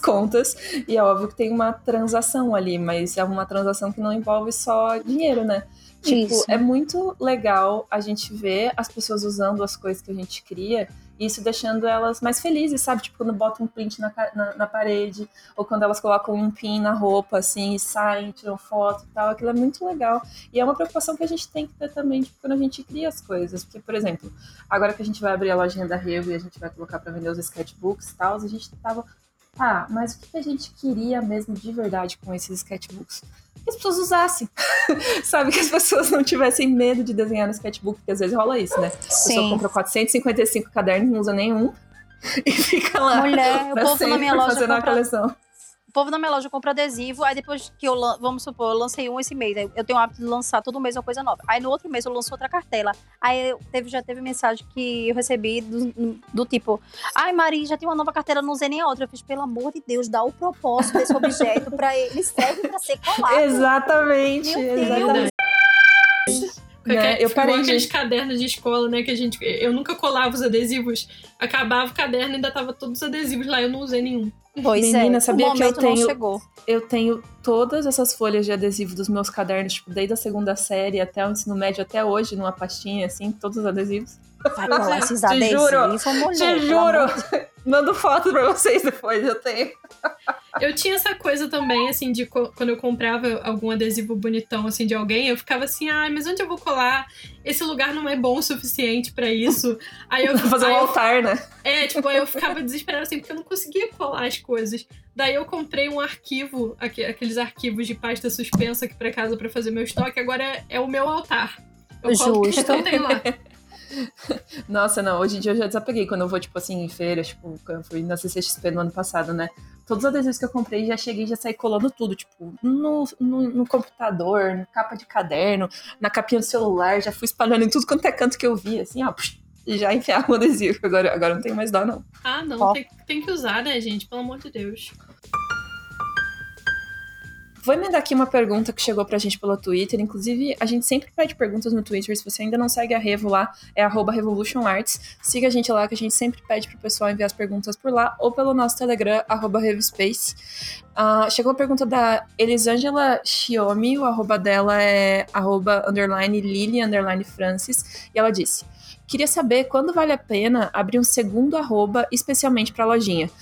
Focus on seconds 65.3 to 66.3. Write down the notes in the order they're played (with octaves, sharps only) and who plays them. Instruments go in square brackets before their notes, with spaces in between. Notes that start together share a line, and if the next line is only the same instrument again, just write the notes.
[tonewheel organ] G5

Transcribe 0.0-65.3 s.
contas, e é óbvio que tem uma transação ali, mas é uma transação que não envolve só dinheiro, né? Tipo, Isso. é muito legal a gente ver as pessoas usando as coisas que a gente cria isso deixando elas mais felizes, sabe? Tipo, quando botam um print na, na, na parede, ou quando elas colocam um pin na roupa, assim, e saem, tiram foto e tal. Aquilo é muito legal. E é uma preocupação que a gente tem que ter também, tipo, quando a gente cria as coisas. Porque, por exemplo, agora que a gente vai abrir a lojinha da Revo e a gente vai colocar pra vender os sketchbooks e tal, a gente tava. Tá, mas o que a gente queria mesmo de verdade com esses sketchbooks? Que as pessoas usassem. Sabe? Que as pessoas não tivessem medo de desenhar no sketchbook, porque às vezes rola isso, né? A pessoa Sim. compra 455 cadernos, não usa nenhum e fica lá. Mulher, o pra povo na minha loja fazendo a compra coleção. Povo na minha loja compra adesivo, aí depois que eu, vamos supor, eu lancei um esse mês, aí eu tenho o hábito de lançar todo mês uma coisa nova. Aí no outro mês eu lanço outra cartela. Aí eu, teve, já teve mensagem que eu recebi do, do tipo, ai Maria, já tem uma nova cartela, não usei nem a outra. Eu fiz, pelo amor de Deus, dá o propósito desse objeto pra ele, serve pra ser colado. Exatamente, Meu Deus.